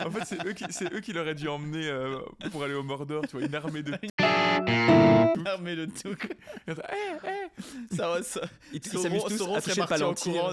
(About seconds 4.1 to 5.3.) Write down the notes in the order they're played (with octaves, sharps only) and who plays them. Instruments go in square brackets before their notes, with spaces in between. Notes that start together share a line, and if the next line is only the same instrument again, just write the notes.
[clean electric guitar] F#3 E5 [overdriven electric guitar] D4 G#4
[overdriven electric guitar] A#2
[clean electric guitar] G2 B2 D3 [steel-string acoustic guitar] E4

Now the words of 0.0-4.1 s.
En fait, c'est eux qui, c'est eux qui l'auraient dû emmener euh, pour aller au Mordor, tu vois, une armée de toucs.